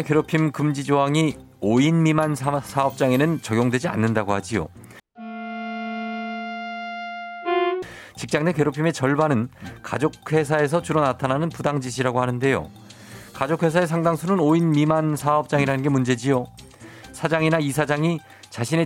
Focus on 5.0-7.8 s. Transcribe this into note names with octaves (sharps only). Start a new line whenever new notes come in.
A3 F5
F4 F#4